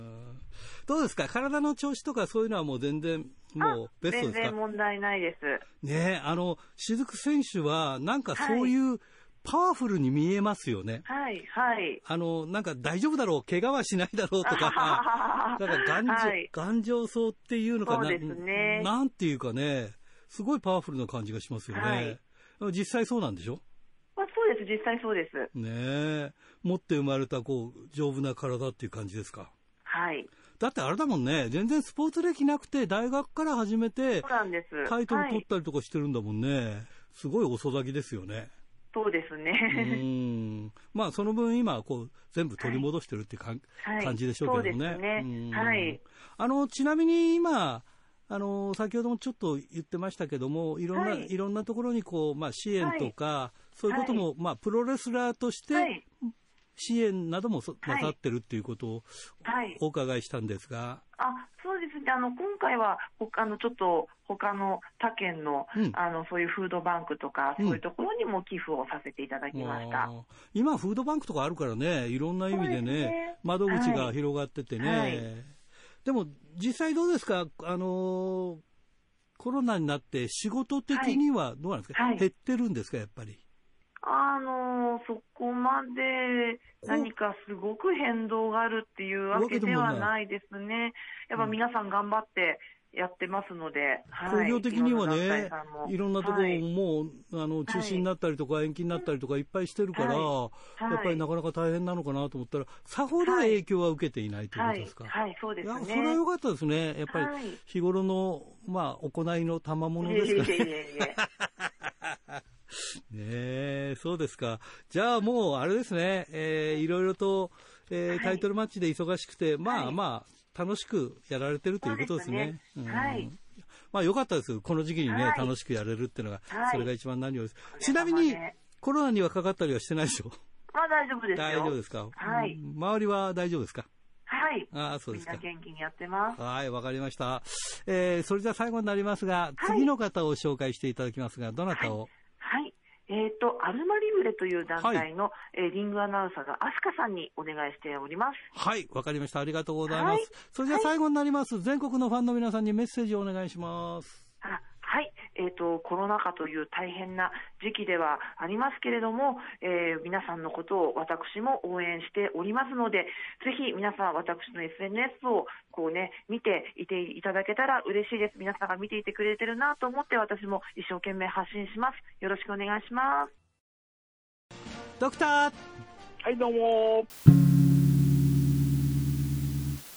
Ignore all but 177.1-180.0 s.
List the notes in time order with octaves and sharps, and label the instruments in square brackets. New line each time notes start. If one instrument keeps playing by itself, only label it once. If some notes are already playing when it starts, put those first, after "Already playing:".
[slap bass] D2 C#3 F3 C#4